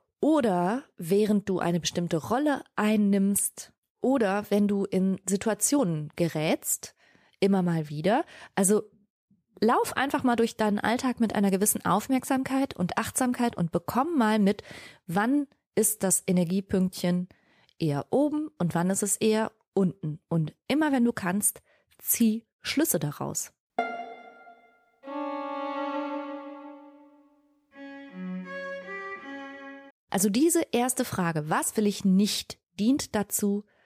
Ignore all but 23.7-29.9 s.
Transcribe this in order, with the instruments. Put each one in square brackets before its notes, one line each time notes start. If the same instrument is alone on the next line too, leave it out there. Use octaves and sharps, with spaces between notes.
[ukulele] F5
[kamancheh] C#4 D4
[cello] C#4
F#3
C#5
G4
C#4